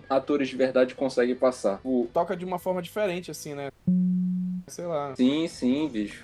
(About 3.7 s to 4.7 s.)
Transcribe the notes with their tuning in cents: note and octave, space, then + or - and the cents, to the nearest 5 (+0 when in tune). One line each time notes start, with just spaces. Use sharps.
F#3 -30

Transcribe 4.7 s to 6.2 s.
Sei lá. sim, sim, bicho.